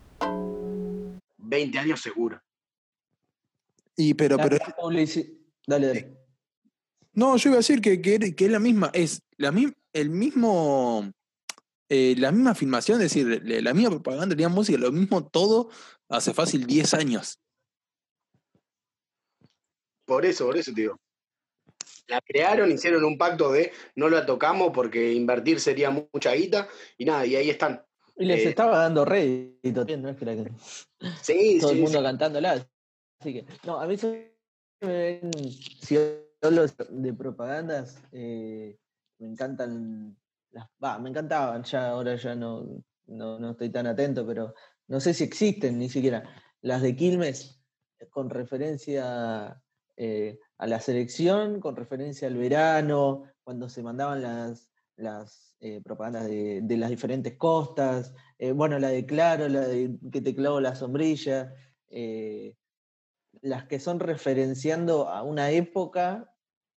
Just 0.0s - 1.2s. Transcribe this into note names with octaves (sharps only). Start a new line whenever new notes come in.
F#3 D4 E4 G#4 C5